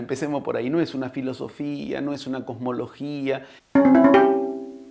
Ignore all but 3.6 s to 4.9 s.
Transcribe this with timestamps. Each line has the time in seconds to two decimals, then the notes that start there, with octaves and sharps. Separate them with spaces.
3.75 C#4
3.85 C4
3.95 E4
4.04 C#4
4.14 G4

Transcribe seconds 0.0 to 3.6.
Empecemos por ahí, no es una filosofía, no es una cosmología,